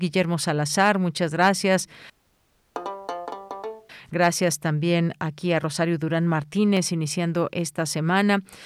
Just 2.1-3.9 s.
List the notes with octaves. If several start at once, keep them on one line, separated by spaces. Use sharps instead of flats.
F3
G3
F3
F3
G3
G3
A3